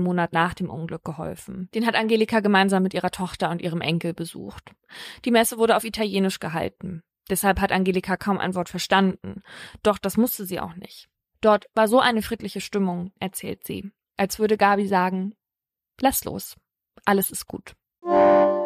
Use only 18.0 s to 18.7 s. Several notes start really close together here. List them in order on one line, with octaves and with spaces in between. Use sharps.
F4 G3 D4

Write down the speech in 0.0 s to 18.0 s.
Monat nach dem Unglück geholfen. Den hat Angelika gemeinsam mit ihrer Tochter und ihrem Enkel besucht. Die Messe wurde auf Italienisch gehalten. Deshalb hat Angelika kaum ein Wort verstanden. Doch das musste sie auch nicht. Dort war so eine friedliche Stimmung, erzählt sie. Als würde Gabi sagen, lass los. Alles ist gut.